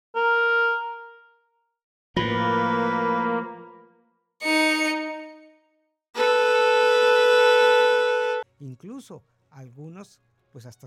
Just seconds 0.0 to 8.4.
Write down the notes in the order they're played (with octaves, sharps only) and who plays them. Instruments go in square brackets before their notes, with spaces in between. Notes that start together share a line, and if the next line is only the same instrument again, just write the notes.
[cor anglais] A#4
[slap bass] A2 F3 [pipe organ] A#3 [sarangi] B4 [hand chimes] B5 A#6
[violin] D#4 C#7
[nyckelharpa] A4 B4